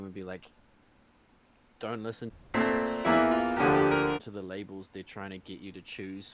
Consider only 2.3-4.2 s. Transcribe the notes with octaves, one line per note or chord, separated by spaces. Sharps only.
A#2 A3 C4
E2 E3 A#3 E4
F4
D2 D3 F3 A#3 G4
G4
A#4